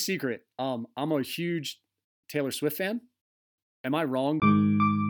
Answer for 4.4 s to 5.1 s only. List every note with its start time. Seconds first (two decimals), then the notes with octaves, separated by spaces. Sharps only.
4.42 G#2 D#3 G#3 D6
4.80 D6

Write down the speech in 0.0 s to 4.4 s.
secret. Um, I'm a huge Taylor Swift fan. Am I wrong